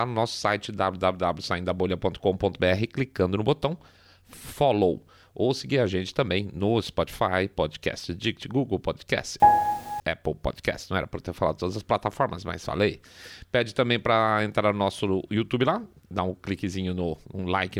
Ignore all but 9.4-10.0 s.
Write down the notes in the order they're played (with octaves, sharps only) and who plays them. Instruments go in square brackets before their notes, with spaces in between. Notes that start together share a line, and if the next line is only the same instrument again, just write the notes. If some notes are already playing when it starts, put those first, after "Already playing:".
[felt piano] G#5